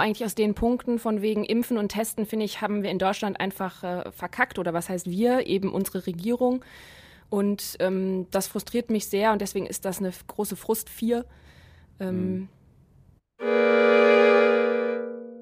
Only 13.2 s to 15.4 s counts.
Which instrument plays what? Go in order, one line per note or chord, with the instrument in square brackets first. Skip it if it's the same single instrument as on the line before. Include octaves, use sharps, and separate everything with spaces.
[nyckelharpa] A#3 B4 [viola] G#4 D5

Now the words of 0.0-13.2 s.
eigentlich aus den Punkten von wegen Impfen und Testen, finde ich, haben wir in Deutschland einfach äh, verkackt oder was heißt wir, eben unsere Regierung. Und ähm, das frustriert mich sehr und deswegen ist das eine große Frust 4. Ähm,